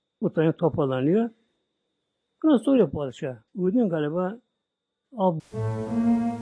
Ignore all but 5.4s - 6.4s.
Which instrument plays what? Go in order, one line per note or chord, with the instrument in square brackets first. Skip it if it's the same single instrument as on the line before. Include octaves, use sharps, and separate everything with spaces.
[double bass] A2 [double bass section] A3
[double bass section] A#3